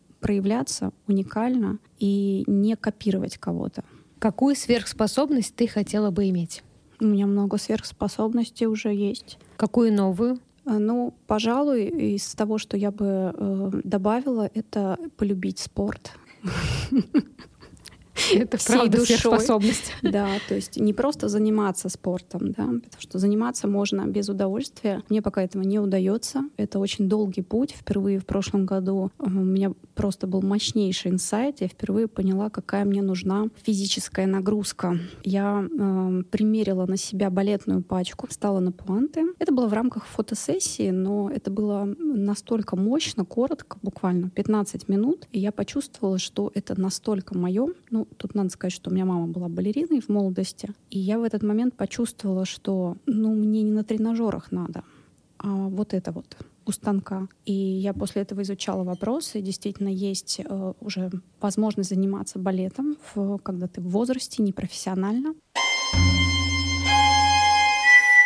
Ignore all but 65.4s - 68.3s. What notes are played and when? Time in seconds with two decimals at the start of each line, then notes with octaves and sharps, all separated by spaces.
65.56 C6
65.93 F2 C#4
66.83 G#5 C6
67.84 B6